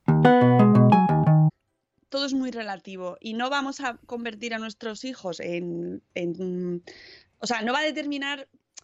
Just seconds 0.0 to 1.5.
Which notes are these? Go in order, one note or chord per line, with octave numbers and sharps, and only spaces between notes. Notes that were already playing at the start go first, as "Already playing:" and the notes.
D#2
B3 F#5
B2
G#3
B2
F#3 G#5
D#2
D#3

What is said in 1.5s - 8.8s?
todo es muy relativo y no vamos a convertir a nuestros hijos en, en o sea, no va a determinar,